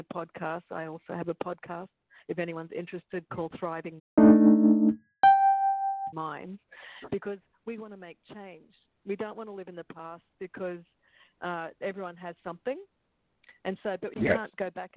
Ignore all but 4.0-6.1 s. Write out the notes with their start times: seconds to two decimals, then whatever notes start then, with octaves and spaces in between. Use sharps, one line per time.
4.18 A3 D4 D#4
5.23 G5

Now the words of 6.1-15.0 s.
Minds, because we want to make change. We don't want to live in the past because uh, everyone has something. And so, but you Yes. can't go back